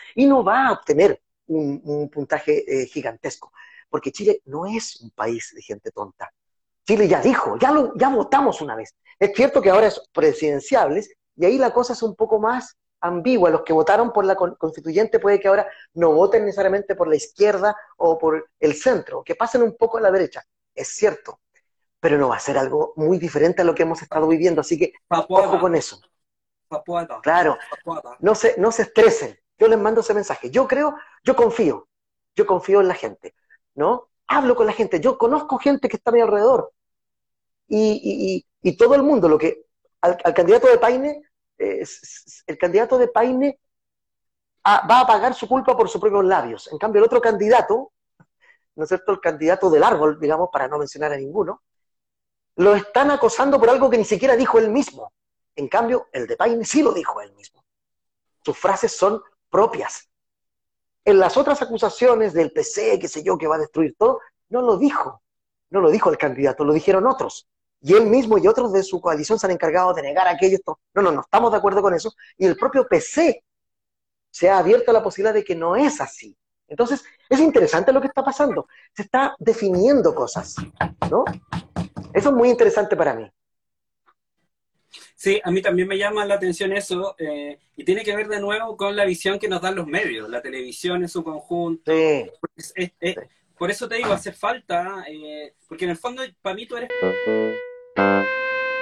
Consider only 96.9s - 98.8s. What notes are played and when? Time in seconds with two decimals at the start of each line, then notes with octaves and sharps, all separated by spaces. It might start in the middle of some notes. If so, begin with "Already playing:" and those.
Already playing: B4
97.02 F#2
97.26 A2
97.97 G2 C5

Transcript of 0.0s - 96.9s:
Y no va a obtener un, puntaje eh, gigantesco, porque Chile no es un país de gente tonta. Chile ya dijo, ya, lo, ya votamos una vez. Es cierto que ahora es presidenciables y ahí la cosa es un poco más ambigua. Los que votaron por la constituyente puede que ahora no voten necesariamente por la izquierda o por el centro, que pasen un poco a la derecha. Es cierto, pero no va a ser algo muy diferente a lo que hemos estado viviendo, así que ojo con eso. Claro, no se, no se estresen. Yo les mando ese mensaje. Yo creo, yo confío, yo confío en la gente, ¿no? Hablo con la gente, yo conozco gente que está a mi alrededor. Y, todo el mundo, lo que al, candidato de Paine el candidato de Paine va a pagar su culpa por sus propios labios. En cambio, el otro candidato, ¿no es cierto? El candidato del árbol, digamos, para no mencionar a ninguno, lo están acosando por algo que ni siquiera dijo él mismo. En cambio, el de Paine sí lo dijo él mismo. Sus frases son propias. En las otras acusaciones del PC, qué sé yo, que va a destruir todo, no lo dijo. No lo dijo el candidato, lo dijeron otros y él mismo y otros de su coalición se han encargado de negar aquello. No, no, no estamos de acuerdo con eso. Y el propio PC se ha abierto a la posibilidad de que no es así. Entonces, es interesante lo que está pasando. Se está definiendo cosas, ¿no? Eso es muy interesante para mí. Sí, a mí también me llama la atención eso, eh, y tiene que ver de nuevo con la visión que nos dan los medios, la televisión en su conjunto. Sí. Por eso te digo, hace falta, eh, porque en el fondo para mí tú eres